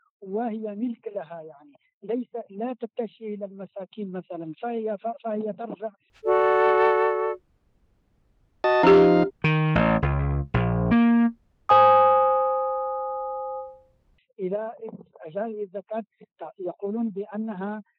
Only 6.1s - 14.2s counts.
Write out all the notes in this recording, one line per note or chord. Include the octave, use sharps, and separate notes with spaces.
F#4 A4 D5
F#4 D#5 A5
F3 C#4 D#4 G4 F5
D#3
A1
C#2
A#1
A#3
C5 G#5 D#6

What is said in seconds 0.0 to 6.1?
وهي ملك لها يعني. ليس لا تتجه إلى المساكين مثلا فهي فهي ترجع